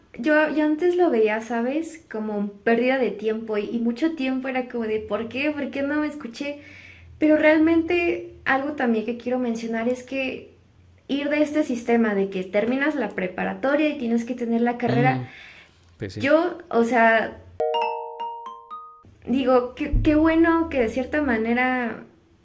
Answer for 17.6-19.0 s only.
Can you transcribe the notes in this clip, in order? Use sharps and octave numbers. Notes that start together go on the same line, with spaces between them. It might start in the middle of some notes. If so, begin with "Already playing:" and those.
Already playing: A#4 D#5 F#5
A#5
A5
A#5
C6
D#6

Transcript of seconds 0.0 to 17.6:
yo, yo antes lo veía, ¿sabes? Como pérdida de tiempo y, mucho tiempo era como de, ¿por qué? ¿Por qué no me escuché? Pero realmente algo también que quiero mencionar es que ir de este sistema de que terminas la preparatoria y tienes que tener la carrera, pues yo, o sea,